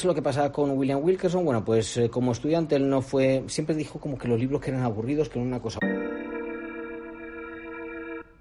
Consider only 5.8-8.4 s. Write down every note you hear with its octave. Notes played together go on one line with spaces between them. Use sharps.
G3 A#3 B3 D4 E4 A#4 A#6